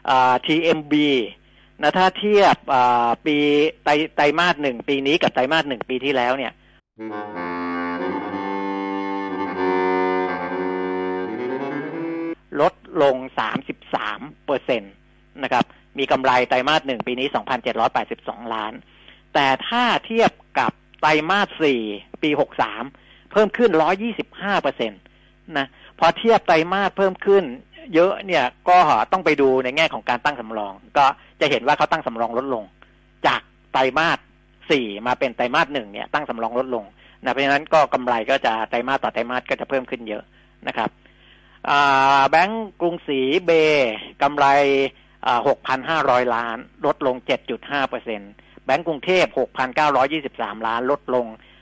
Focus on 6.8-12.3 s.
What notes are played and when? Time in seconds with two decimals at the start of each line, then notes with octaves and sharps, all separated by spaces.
6.99 A2
7.10 G#2
7.33 F2
7.98 F#2
8.09 G2
8.19 G#2
8.31 G2
9.29 F#2
9.37 G2
9.46 F2
9.53 F#2
10.27 F2
10.38 F2
10.49 F#2
11.26 A2
11.36 B2
11.48 C3
11.59 C#3
11.70 D3
11.81 D#3
11.92 E3